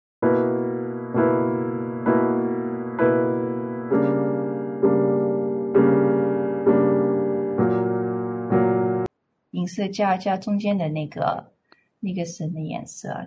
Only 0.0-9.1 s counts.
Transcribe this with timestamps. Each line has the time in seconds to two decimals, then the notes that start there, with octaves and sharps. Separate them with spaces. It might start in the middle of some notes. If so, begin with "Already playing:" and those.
0.22 B2 A#3 E4 B4
1.14 B2 A#3 E4 B4
2.06 B2 A#3 E4 B4
2.99 B2 A#3 E4 B4
3.90 C#3 G3 A#3 D4
4.82 C#3 G3 A#3 D4
5.74 C#3 G3 A#3 D4
6.66 C#3 G3 A#3 D4
7.58 A#2 F#3 A#3
8.50 A#2 F#3 A#3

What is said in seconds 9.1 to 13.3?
银色加加中间的那个。那个是什么颜色？